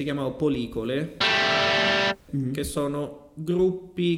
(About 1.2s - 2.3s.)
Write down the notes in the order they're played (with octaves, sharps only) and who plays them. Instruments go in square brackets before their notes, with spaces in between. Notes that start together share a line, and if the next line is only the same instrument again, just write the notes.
[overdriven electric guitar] G3 A3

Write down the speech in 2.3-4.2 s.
Mhm. che sono gruppi